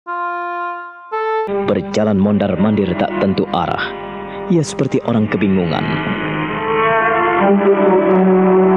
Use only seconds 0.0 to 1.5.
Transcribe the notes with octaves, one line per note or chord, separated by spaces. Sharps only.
F4
A4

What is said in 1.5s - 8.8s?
berjalan mondar-mandir tak tentu arah. Ia seperti orang kebingungan.